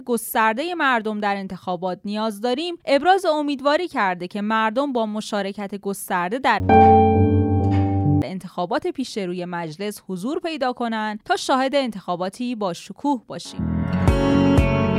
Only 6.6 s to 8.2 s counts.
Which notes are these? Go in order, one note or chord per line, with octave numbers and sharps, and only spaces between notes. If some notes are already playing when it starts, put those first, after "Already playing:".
Already playing: F#2
A3 G5
G2
G2
D3